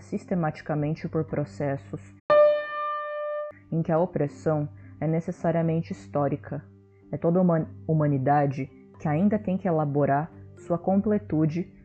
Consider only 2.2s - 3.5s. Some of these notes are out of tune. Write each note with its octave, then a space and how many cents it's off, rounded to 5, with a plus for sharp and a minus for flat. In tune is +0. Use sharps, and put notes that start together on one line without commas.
D5 +20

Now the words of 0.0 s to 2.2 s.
sistematicamente por processos